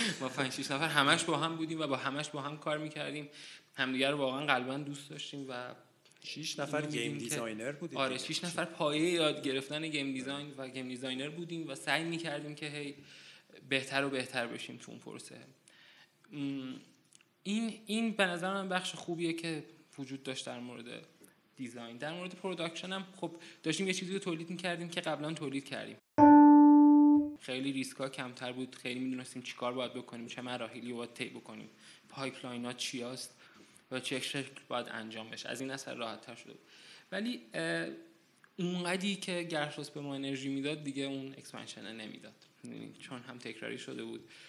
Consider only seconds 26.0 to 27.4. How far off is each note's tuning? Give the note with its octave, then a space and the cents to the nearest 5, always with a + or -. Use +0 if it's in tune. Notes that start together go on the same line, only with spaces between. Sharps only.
D4 +0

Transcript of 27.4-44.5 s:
خیلی ریسک ها کمتر بود. خیلی می‌دونستیم چیکار باید بکنیم چه مراحلی باید طی بکنیم. pipeline ها چی هست و چه شکل باید انجام بشه. از این اثر راحت تر شده ولی اونقدی که گرشاسپ به ما انرژی می‌داد دیگه اون expansion نمی‌داد. یعنی چون هم تکراری شده بود